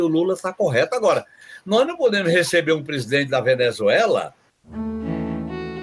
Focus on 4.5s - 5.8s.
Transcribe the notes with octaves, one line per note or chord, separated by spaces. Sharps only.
D#2 A3
D#3 E3 C#4
F#4